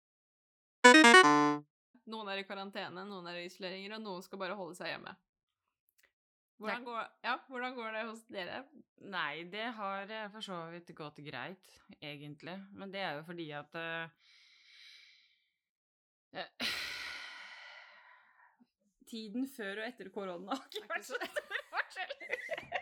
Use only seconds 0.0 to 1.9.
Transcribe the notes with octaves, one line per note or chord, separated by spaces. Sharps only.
B3
D#4
A#3
F#4
D3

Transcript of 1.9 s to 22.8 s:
Noen er i karantene, noen er i isoleringer, og noen skal bare holde seg hjemme. Hvordan går, ja, hvordan går det hos dere? Nei, det har eh, for så vidt gått greit, egentlig. Men det er jo fordi at eh, Tiden før og etter korona har ikke vært så forskjellig.